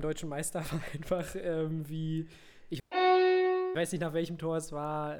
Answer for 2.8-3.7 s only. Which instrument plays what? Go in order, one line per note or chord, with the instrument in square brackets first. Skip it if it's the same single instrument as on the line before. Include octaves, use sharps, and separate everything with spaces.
[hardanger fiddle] F#4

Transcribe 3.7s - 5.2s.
weiß nicht nach welchem Tor es war,